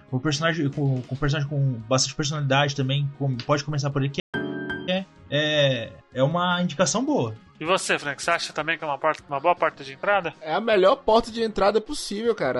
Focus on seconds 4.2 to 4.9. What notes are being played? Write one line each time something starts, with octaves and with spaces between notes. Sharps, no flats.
C#3 F#3 A3 D4 G6
G6